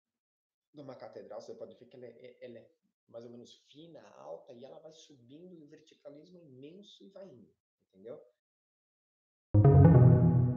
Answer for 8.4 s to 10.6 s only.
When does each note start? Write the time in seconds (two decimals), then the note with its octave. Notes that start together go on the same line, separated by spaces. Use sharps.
9.54 G#2
9.64 C#3
9.75 F#2
9.85 E3
9.95 B2